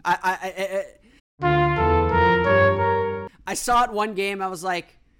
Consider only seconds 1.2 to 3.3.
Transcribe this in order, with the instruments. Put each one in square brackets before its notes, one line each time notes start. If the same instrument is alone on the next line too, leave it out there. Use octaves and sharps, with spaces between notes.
[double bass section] D2 D3 [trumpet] F4
[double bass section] E2 E3 [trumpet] A4
[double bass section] F2 F3 [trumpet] A#4
[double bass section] G2 G3 [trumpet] C#5
[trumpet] A#4